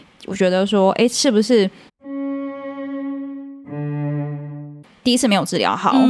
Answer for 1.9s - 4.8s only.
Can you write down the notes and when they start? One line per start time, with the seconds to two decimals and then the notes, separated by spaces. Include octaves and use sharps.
2.01 C#4
3.67 D3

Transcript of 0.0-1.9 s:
我觉得说，哎，是不是？